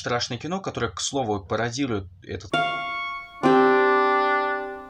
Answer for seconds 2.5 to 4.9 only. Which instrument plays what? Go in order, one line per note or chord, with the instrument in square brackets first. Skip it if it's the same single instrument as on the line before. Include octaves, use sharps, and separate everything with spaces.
[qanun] F5 [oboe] C#6
[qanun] C4 G4 [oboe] D4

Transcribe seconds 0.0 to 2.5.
страшное кино, которое, к слову, пародирует этот